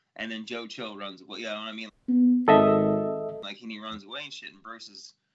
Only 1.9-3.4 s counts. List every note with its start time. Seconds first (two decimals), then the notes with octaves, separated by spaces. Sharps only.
2.09 B3
2.48 G#1 A4 D#5 E5